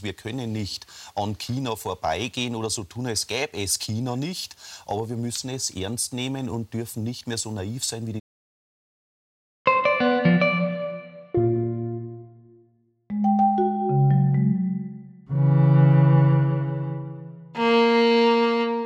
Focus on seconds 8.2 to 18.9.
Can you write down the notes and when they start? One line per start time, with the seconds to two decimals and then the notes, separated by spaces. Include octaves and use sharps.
9.67 C5
9.85 D5
10.00 B3
10.25 F3
10.41 D5
11.34 A#2 F4
13.10 G#3
13.24 G5
13.39 G5
13.58 F#4
13.89 C#3
14.11 F#3
14.34 G#3
15.31 C#3 E3
17.57 A#3